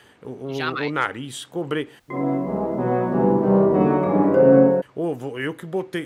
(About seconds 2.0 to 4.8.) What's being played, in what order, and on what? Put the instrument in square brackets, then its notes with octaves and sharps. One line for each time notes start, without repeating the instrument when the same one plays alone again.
[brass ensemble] C#3 F#3 B3 E4 [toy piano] F#4
[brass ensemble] C2 C3 E3 G#3
B2 F#3 B3
D2 C3 E3 G3
E2 C3 D#3 G3
D3 F#3 A#3 D#4 F#4
[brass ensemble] G2 E3 G#3 C#4 [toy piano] G#4
[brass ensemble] C#3 F#3 A3 [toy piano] C5